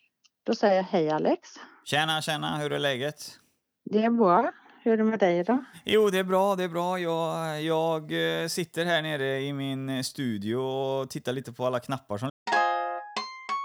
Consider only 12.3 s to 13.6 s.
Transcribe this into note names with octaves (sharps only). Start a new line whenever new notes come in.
A#5
F4 C5 D#5 G#5
C6
C#6